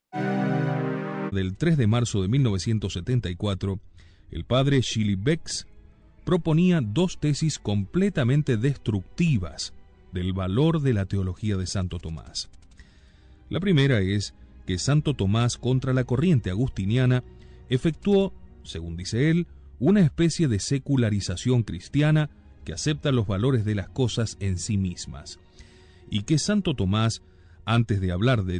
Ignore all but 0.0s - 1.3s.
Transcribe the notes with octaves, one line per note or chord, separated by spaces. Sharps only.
C3 D#3 G3 F#5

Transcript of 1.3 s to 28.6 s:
del 3 de marzo de 1974, el padre Shilly Becks proponía dos tesis completamente destructivas del valor de la teología de Santo Tomás. La primera es que Santo Tomás contra la corriente agustiniana efectuó, según dice él, una especie de secularización cristiana que acepta los valores de las cosas en sí mismas, y que Santo Tomás, antes de hablar de